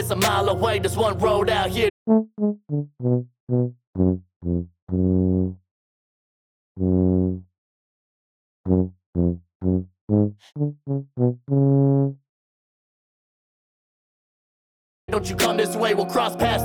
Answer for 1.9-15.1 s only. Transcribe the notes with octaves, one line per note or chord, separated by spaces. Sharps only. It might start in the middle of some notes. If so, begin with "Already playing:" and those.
A3
G#3
D3
B2
B2
F#2
F2
F#2
F#2
F#2
F2
F#2
G#2
D3
C#3
B2
C#3